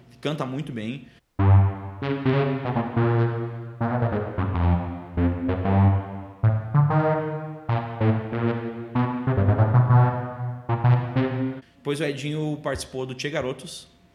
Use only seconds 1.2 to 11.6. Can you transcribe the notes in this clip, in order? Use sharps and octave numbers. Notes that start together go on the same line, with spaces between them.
G2
C#3
C3
C#3
B2
A#2
A#2
A#2
B2
A#2
G#2
F#2
F2
F2
F#2
G2
A2
D3
D#3
A#2
A2
A#2
B2
C3
G2
G#2
A2
B2
B2
A#2
B2
C3